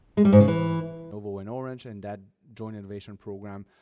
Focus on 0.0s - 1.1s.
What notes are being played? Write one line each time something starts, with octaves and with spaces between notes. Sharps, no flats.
G#3
G3
G#2
C#3
E3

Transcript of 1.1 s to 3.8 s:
Lenovo and Orange, and that joint innovation program